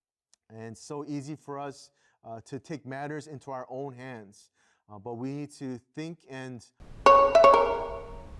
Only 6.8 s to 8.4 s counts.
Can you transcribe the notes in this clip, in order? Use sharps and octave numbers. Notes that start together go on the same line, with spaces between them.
C#5
E5
C#5
A#4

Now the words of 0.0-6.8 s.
And so easy for us uh, to take matters into our own hands. Uh, but we need to think and